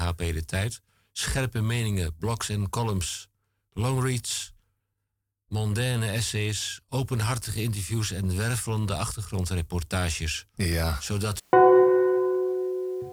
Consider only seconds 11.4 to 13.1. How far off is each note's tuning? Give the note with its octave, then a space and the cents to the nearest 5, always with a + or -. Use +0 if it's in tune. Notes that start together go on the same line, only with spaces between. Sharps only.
F#4 +0 C5 -45 F#5 +0